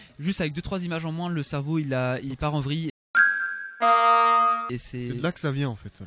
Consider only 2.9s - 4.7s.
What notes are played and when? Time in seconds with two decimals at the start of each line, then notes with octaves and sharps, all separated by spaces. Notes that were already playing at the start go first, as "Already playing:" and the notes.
3.15 F6 G6 G#6
3.82 A#3 F5 D#6